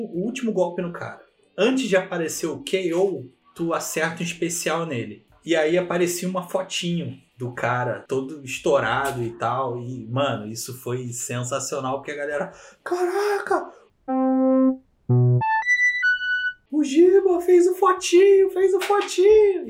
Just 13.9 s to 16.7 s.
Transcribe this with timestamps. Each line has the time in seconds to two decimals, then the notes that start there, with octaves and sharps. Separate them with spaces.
14.08 C4
15.09 B2
15.41 A5
15.62 B6
16.03 F#6